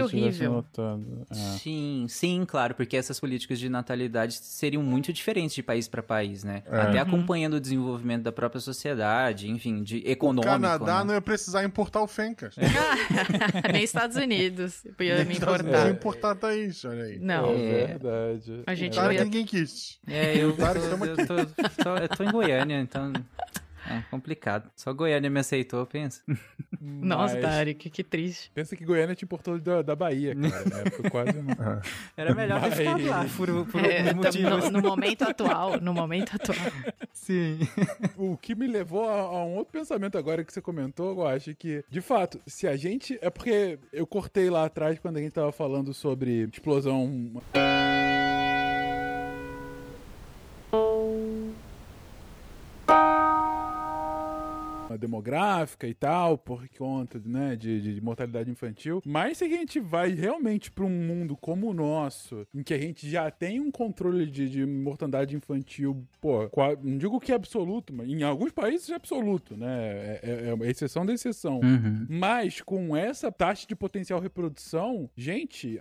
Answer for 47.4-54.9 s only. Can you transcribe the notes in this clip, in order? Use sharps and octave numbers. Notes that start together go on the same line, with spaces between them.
C#3 B4 F#5
A3
D#4 F#5 G5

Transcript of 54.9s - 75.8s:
demográfica e tal, por conta né, de, de mortalidade infantil. Mas se a gente vai realmente para um mundo como o nosso, em que a gente já tem um controle de, de mortalidade infantil, pô, não digo que é absoluto, mas em alguns países é absoluto, né? É, é, é exceção da exceção. Uhum. Mas com essa taxa de potencial reprodução, gente,